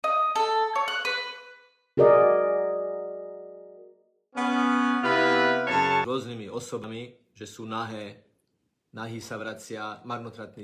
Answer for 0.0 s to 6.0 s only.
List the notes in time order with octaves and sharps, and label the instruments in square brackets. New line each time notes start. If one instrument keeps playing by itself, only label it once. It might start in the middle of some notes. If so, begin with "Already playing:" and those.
[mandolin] D#5
A4
C#5
F#6
B4
[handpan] F#4 G#4 A#4 D5 D#5
[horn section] B3 C#4
C3 B3 E4 F4 G4 B4
F#2 C#3 G#4 C#5 A5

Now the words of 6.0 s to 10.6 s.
rôznymi osobami, že sú nahé, nahý sa vracia marnotratný